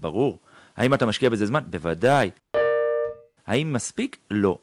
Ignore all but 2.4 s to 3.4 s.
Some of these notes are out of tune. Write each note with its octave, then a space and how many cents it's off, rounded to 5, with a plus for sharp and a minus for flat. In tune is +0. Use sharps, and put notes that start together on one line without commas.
A#4 +0 D5 +20